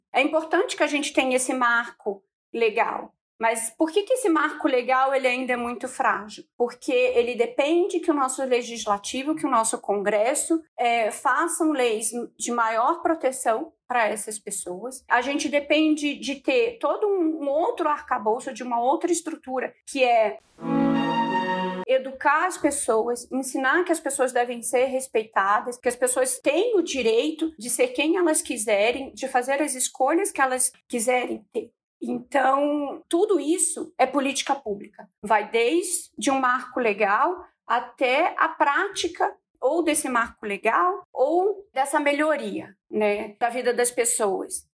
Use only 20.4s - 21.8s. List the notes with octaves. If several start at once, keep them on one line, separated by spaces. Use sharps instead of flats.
E3 A#3 C#4
A#5
F#3 B3 A#5